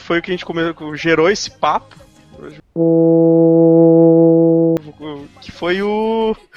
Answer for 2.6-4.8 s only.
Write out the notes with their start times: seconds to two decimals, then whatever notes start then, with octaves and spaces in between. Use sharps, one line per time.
2.78 E3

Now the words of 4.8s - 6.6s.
que foi o,